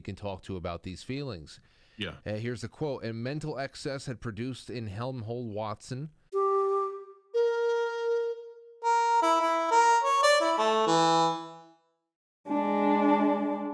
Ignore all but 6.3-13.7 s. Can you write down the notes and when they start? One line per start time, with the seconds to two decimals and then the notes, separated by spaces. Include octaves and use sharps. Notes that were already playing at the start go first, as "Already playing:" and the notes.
6.33 G4
7.34 A#4
8.84 A#4
9.22 E4
9.40 E4
9.71 A#4
10.04 C#5
10.23 D5
10.41 E4
10.58 A3
10.87 E3
12.48 G#3 D4